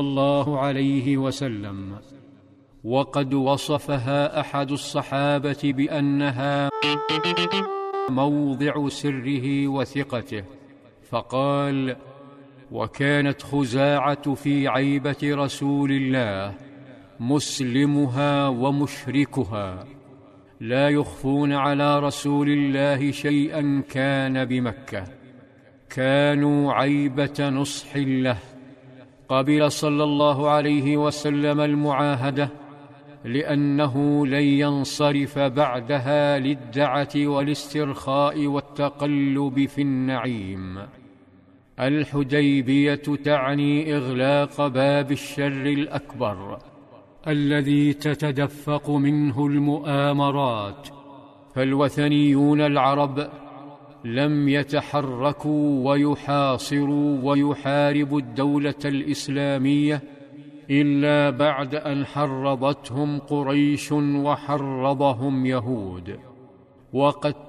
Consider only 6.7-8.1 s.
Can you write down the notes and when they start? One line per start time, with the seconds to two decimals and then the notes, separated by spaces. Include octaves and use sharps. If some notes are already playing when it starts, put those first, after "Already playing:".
Already playing: A4
6.84 D3
7.10 D#3
7.25 F3
7.38 F3
7.53 G3
7.66 G4
7.93 G4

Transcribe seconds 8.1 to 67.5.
موضع سره وثقته فقال وكانت خزاعة في عيبة رسول الله مسلمها ومشركها لا يخفون على رسول الله شيئا كان بمكة. كانوا عيبة نصح له. قبل صلى الله عليه وسلم المعاهدة لأنه لن ينصرف بعدها للدعة والاسترخاء والتقلب في النعيم. الحديبية تعني إغلاق باب الشر الأكبر الذي تتدفق منه المؤامرات. فالوثنيون العرب لم يتحركوا ويحاصروا ويحاربوا الدولة الإسلامية إلا بعد أن حرضتهم قريش وحرضهم يهود. وقد